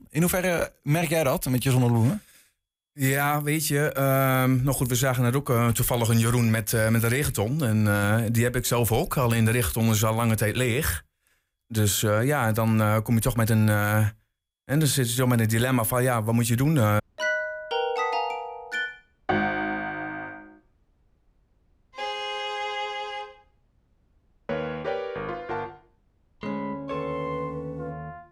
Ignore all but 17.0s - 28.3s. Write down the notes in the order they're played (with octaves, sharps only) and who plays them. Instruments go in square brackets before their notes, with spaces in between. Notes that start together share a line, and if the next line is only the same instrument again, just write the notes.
[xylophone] D#5 B5 F#6 B6
A#4 B4 G5 A#5
F#5 A5 D#6 B6
F5 G#5 A#5
D7
F#6 A6 D7 G7
[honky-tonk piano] G#1 F#5
[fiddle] G#4 C5
[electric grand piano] D#2 A#3 A#4 B4 C#5
G4 A#4 B4 C#5 D5 G5
G#1 A#4
F4 B4
G1 F4 A#4 F#5 A5
[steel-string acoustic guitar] D2 C#4 [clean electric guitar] G#3 [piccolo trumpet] B5
[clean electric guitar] D#2 A4 C#5 [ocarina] B4 [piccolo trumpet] C6
[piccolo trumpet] F4